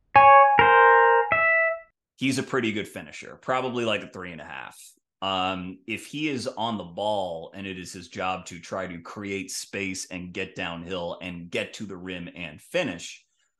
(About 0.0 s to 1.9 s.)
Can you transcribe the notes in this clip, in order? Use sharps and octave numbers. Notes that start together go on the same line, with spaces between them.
C#5 G#5
A#4 C5
E5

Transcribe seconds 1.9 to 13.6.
he's a pretty good finisher, probably like a three and a half. Um, if he is on the ball and it is his job to try to create space and get downhill and get to the rim and finish,